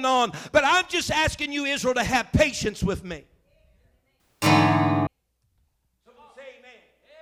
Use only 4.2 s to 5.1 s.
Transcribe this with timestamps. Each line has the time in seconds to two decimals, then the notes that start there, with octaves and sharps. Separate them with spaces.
4.42 G#2 D3 E3 A3 B3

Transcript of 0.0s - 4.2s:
on, but I'm just asking you, Israel, to have patience with me.